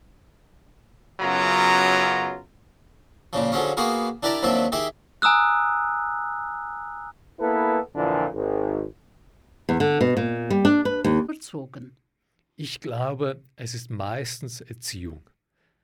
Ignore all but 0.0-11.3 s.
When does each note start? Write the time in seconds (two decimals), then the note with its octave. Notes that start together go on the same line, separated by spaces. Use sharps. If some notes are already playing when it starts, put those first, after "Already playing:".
1.20 F#2 C#3 F#3 B3 F4 A#5
3.33 A#2 C#3 F3
3.52 D3 F3 F#3 G#3 C#4
3.77 A#3 B3 F#4 G#4 A#4
4.23 D4 E4 G4 A#4 D5 A#5
4.43 D#2 C3 F3 F#3 D4 E5
4.72 D#3 G4 G#4 E5
5.22 G#5 A#5 D#6 E6 F#6
7.40 A#3 B3 E4 A4 B4
7.95 F2 A#2 D3 E3 F3
8.33 G#1
9.69 E2
9.80 D3
10.01 B2
10.17 A#2
10.50 G3
10.65 D4
10.85 B4
11.04 D#2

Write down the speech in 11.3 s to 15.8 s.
erzogen? Ich glaube, es ist meistens Erziehung.